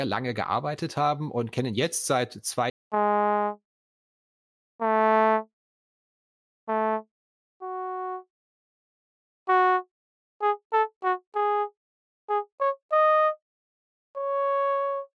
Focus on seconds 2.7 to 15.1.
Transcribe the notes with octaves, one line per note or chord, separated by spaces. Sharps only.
G#3
A3
A3
F#4
F#4
G#4
A4
F#4
G#4
G#4
C#5
D#5
C#5